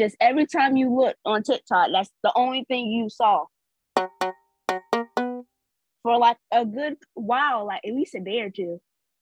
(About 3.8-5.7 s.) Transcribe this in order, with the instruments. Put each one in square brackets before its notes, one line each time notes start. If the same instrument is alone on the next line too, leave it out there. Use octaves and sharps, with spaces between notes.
[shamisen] F#3
F#3
F#3
A#3
B3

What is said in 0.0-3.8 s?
Just every time you look on TikTok, that's the only thing you saw